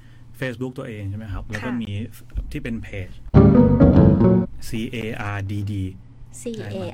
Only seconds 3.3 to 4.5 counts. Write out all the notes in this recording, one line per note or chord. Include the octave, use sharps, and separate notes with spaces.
D2 A2 C#3 G3
G1 A#3 B3
B1 E2 D#3 C#4
G1 C2 F2 A2
A#2 F#3